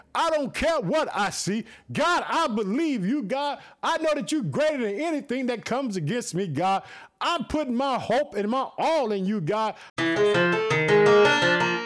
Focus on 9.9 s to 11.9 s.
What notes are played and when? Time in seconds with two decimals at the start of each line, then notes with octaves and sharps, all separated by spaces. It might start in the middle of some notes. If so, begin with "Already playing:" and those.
9.98 E3
10.16 G#3
10.34 F3
10.52 A3
10.71 D#3
10.88 G#3
11.06 A#3
11.25 D4
11.42 F3
11.60 A#3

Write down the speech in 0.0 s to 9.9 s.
I don't care what I see. God, I believe you, God. I know that you're greater than anything that comes against me, God. I'm putting my hope and my all in you, God.